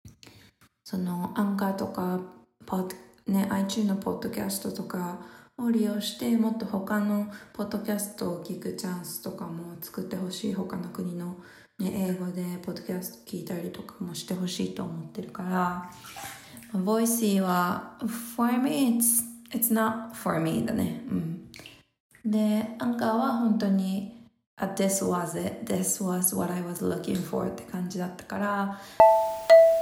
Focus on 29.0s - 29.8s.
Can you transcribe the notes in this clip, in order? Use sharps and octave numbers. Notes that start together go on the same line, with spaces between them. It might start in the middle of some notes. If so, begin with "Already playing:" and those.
Already playing: E5 A5
E5